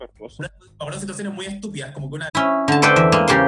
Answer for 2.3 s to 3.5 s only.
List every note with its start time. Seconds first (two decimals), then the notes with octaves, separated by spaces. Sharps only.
2.35 C#4 E4
2.68 D3 A5
2.82 A4 B4 C5 D5 E5 G5
2.96 E2 E5
3.12 G#3 A#3
3.28 C#3 G4 C5 C6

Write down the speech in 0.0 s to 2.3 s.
tortuoso. Situaciones muy estúpidas, como que una